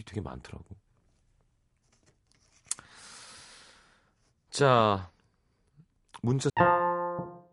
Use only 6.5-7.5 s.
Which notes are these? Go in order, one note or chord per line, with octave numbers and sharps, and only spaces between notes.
F3 A5 A#5